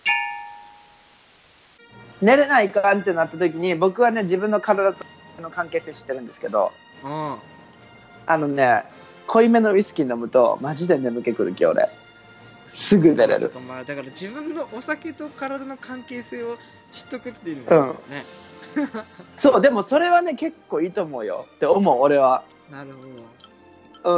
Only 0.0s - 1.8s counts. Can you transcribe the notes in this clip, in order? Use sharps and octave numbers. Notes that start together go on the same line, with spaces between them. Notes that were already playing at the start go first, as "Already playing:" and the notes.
G#5 A#5 A6 C#7 D7 F7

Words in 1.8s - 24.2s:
寝れないかんってなった時に僕はね自分の体との関係性知ってるんですけどうん。あのね濃いめのウイスキー飲むとマジで眠気くる気俺すぐ寝れるまあだから自分のお酒と体の関係性を知っとくっていうのがね、そうでもそれはね結構いいと思うよ。って思う俺は、なるほど。